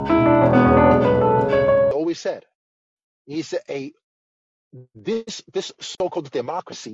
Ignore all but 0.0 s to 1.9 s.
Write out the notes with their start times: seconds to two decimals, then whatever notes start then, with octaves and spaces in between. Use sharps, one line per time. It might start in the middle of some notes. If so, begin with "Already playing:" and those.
Already playing: C#2
0.10 E4
0.17 B2
0.26 D4
0.41 E1 C#4
0.53 B3
0.65 E2 C#4
0.77 D4
0.89 B1
1.05 B4
1.13 B1
1.21 A4
1.37 C#3
1.52 C#5
1.61 C#3
1.68 C#5